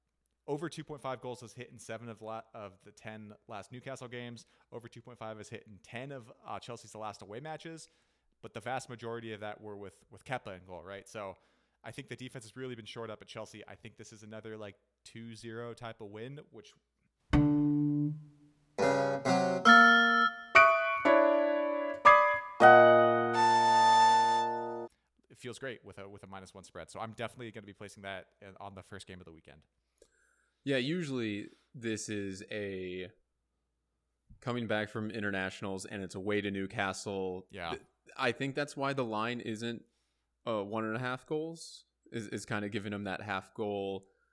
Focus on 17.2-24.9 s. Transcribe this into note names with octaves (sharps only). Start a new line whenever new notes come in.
D3
G2 C#3
C3 F#3
A#3 E6 F6 A6
E5 C#6 D#6 F#6 C#7 D7
D4 E4 C#5
D5 B5 D6 D#6 G#6 C7
A#2 D#5 F#5
A5